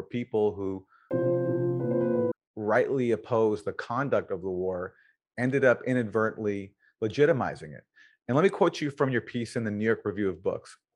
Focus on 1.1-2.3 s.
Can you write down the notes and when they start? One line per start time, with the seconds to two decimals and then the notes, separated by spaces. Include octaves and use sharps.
1.11 C3 F3 C5
1.45 C3 F3
1.80 A#2 F3 B4
1.91 C5
2.01 B4
2.14 A2